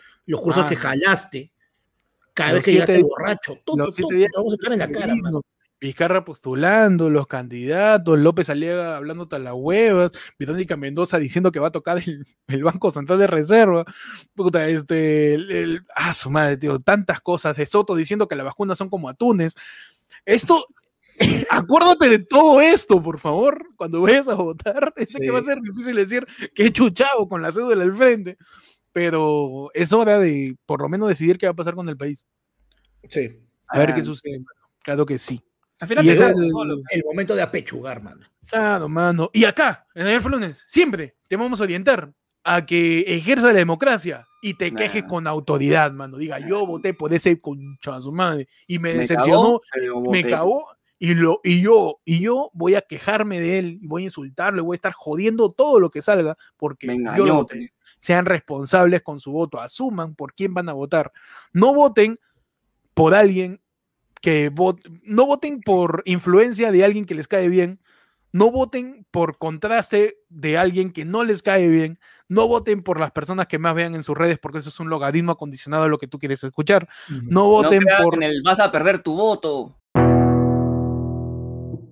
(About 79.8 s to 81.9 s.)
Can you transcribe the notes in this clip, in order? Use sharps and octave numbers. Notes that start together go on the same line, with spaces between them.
E2 B2 E3 B3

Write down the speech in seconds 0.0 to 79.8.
los cursos Ah. que jalaste, cada Los vez que llegaste días- borracho, todo, todo, días vamos a echar en la cara, mano. Vizcarra postulando, los candidatos, López Aliaga hablando a las huevas, Verónica Mendoza diciendo que va a tocar el, el Banco Central de Reserva, puta, este, el, el- ah, su madre, tío, tantas cosas, de Soto diciendo que las vacunas son como atunes. Esto, acuérdate de todo esto, por favor, cuando vayas a votar. Sé que va a ser difícil decir que he chuchado con la cédula al frente, pero es hora de, por lo menos, decidir qué va a pasar con el país. Sí. A ver Ah. qué sucede. Claro que sí. Al final es el-. El momento de apechugar, mano. Claro, mano. Y acá, en Ayer lunes, siempre te vamos a orientar a que ejerza la democracia y te Nah. quejes con autoridad, mano. Diga, yo voté por ese concha su madre y me, Me decepcionó, cagó, me cagó y, lo, y, yo, y yo voy a quejarme de él, y voy a insultarlo, y voy a estar jodiendo todo lo que salga porque Me yo lo engañó. voté. Sean responsables con su voto, asuman por quién van a votar. No voten por alguien que vote, no voten por influencia de alguien que les cae bien, no voten por contraste de alguien que no les cae bien, no voten por las personas que más vean en sus redes porque eso es un logaritmo acondicionado a lo que tú quieres escuchar, no voten por... en el vas a perder tu voto.